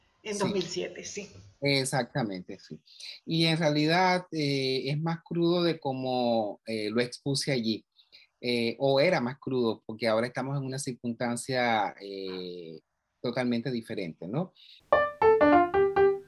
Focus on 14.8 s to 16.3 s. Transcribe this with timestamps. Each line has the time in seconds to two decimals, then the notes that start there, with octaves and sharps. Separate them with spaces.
14.92 D5
15.22 A4
15.41 D4
15.52 F4
15.74 G4
15.96 G4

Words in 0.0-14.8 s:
en 2007, sí. Exactamente, sí. Y en realidad eh, es más crudo de como eh, lo expuse allí, eh, o era más crudo, porque ahora estamos en una circunstancia totalmente diferente, ¿no?